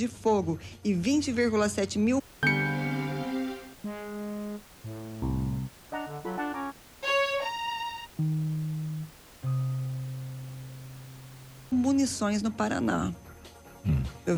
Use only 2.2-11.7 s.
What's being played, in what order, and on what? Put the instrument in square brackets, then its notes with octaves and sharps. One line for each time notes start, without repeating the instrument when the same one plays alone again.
[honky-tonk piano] E2 G3 [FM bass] D3 [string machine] C4 G4 F5 [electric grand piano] G6 C#7
[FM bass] G#3
A2
[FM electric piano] C2
[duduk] D4 [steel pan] D#5 F#5 A#5
[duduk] D3
[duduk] F#3 [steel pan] F4 A4 B5
[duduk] D4 [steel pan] F#5 A5
[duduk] C#4 [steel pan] A#5 D6
[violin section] C#5
A#5
[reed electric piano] D#3
[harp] C3 D#6